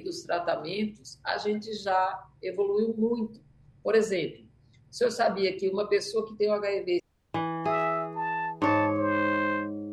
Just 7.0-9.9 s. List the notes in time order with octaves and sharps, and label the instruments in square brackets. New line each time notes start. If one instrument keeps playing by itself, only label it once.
[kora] E3
[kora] G#4 [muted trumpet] E5
[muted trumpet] A5
[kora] G#2 C#5 [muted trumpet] A5
[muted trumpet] C5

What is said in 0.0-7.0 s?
dos tratamentos, a gente já evoluiu muito. Por exemplo, o senhor sabia que uma pessoa que tem o HIV